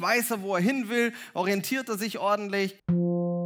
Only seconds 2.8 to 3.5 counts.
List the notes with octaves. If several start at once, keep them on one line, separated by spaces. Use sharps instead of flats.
F3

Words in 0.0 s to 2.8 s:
Weiß er, wo er hin will? Orientiert er sich ordentlich?